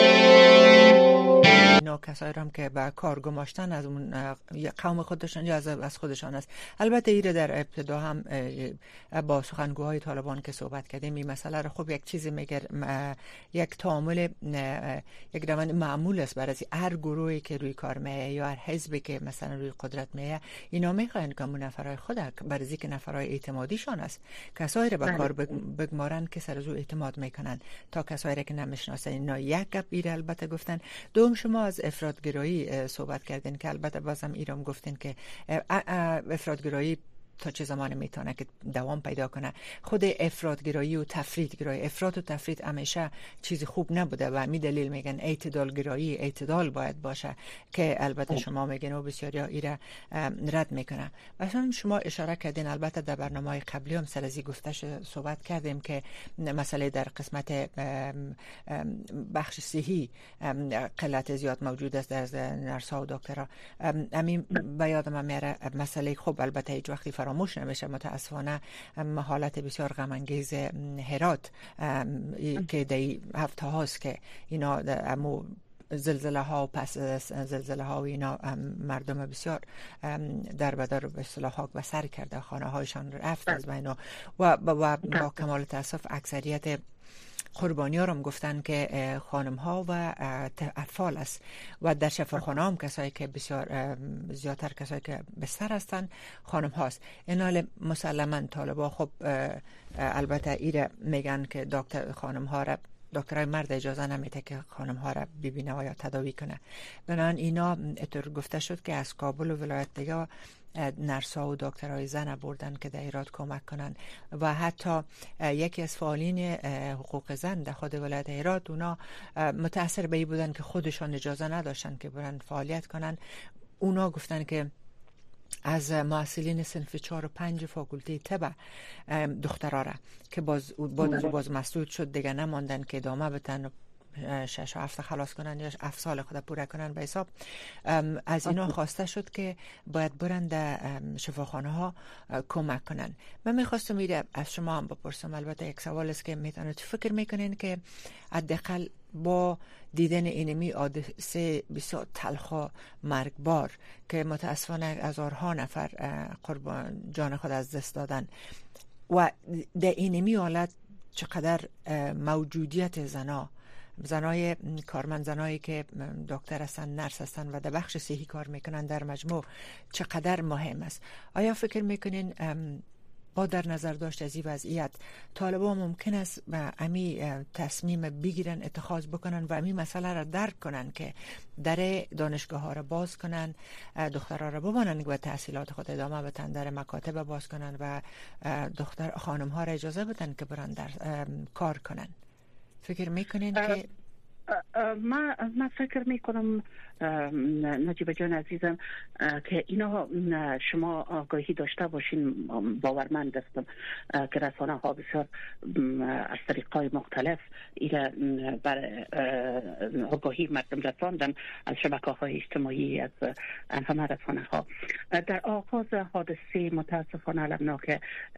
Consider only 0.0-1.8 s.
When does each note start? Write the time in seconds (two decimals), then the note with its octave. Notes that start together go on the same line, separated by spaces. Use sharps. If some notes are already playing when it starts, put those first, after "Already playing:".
Already playing: F#3 A3 C4 G4 C5
1.43 F#2 D3 G3 A3 E4 A4